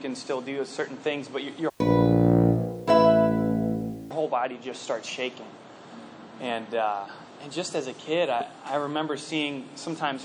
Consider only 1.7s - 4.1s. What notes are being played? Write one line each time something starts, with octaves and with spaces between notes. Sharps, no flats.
A#1 B4
A1 E4 B4 E5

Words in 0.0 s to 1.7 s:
can still do certain things, but your, your